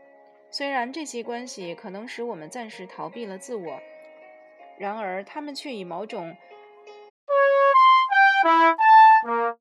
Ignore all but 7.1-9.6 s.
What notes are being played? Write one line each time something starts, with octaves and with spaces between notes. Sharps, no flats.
C#5
C6
G5
E4
A5
A#3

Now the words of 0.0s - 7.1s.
虽然这些关系可能使我们暂时逃避了自我，然而他们却以某种，